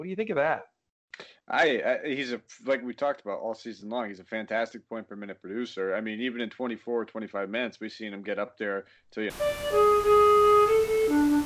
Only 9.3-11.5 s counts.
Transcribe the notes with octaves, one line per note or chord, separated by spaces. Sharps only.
D5
G#4
G#4
A4
A4
D4
D4